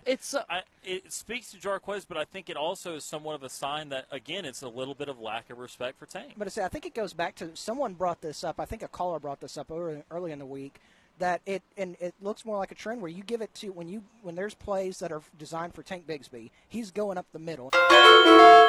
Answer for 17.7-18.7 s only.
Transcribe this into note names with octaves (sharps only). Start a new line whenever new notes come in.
C5 F5
F4 F#4 B4 D5 C#6 G#6 G7
A4
E4 A4
F5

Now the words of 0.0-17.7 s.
It's a, I, it speaks to Jarquez, but I think it also is somewhat of a sign that again, it's a little bit of lack of respect for Tank. But I say, I think it goes back to someone brought this up. I think a caller brought this up early, early in the week that it and it looks more like a trend where you give it to when you when there's plays that are designed for Tank Bigsby, he's going up the middle